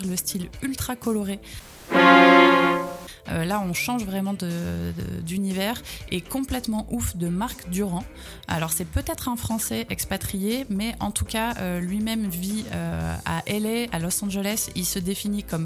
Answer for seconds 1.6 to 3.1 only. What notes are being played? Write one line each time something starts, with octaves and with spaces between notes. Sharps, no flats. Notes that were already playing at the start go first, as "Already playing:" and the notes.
F3 F#3 C#4 F4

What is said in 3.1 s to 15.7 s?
Euh, là, on change vraiment d'univers et complètement ouf de Marc Durand. Alors, c'est peut-être un Français expatrié, mais en tout cas, euh, lui-même vit euh, à LA, à Los Angeles. Il se définit comme